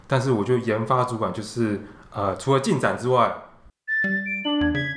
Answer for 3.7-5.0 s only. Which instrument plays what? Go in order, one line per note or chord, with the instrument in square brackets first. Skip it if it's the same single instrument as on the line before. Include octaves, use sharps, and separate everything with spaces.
[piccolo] A6
[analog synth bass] G3
[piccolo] D7
[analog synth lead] D4 [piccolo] F#7
[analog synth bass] E2 [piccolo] G#6
[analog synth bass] C#3 [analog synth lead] G#6 [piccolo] B6